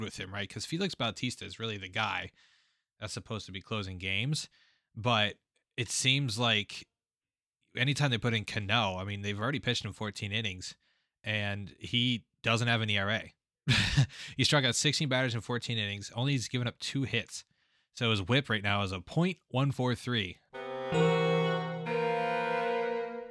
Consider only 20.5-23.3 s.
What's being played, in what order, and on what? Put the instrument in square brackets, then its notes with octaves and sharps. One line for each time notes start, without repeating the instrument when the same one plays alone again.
[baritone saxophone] C3 [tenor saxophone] B3
[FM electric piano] E3 A#4 [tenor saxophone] F#4
[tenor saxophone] F3 [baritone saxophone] A#3 [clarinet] B4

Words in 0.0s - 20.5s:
with him, right? Because Felix Bautista is really the guy that's supposed to be closing games, but it seems like anytime they put in Cano, I mean they've already pitched him 14 innings, and he doesn't have an ERA. he struck out 16 batters in 14 innings. Only he's given up two hits. So his whip right now is a .143.